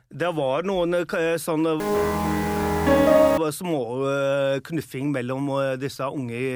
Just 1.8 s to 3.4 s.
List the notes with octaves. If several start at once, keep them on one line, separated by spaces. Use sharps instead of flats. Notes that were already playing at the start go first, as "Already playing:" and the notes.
Already playing: D#3 G#3 G#4
E2
D#3
E1
D#3 C#4 C#5
D#4 D#5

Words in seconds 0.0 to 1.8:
Det var noen sånn